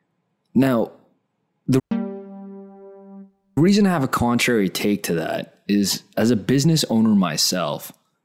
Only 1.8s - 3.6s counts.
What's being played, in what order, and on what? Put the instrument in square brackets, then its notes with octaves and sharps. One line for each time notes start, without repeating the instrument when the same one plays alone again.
[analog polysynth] G3 [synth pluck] A#3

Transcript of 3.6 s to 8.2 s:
reason I have a contrary take to that is as a business owner myself,